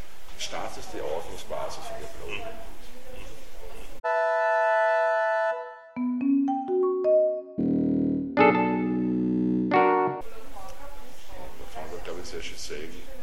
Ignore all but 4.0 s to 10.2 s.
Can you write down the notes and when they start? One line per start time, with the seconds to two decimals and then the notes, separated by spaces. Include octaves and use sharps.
4.04 B4 E5 A5
5.97 B3
6.21 C#4
6.48 G5
6.68 F#4
6.83 C#6
7.04 D#5
7.57 D#1
8.37 B1 D4 G#4 A4
8.55 A5
9.71 D4 F#4 A#4